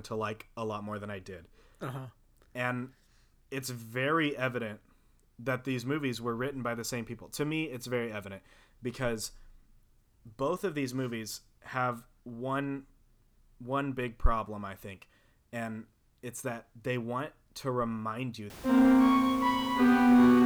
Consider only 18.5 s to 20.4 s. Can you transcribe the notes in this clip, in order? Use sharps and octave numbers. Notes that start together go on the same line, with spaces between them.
A#3 C4
C#6
B5
B3 G4
F#4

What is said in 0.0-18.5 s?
to like a lot more than I did. Uh huh. and it's very evident that these movies were written by the same people. To me, it's very evident because both of these movies have one one big problem, I think, and it's that they want to remind you.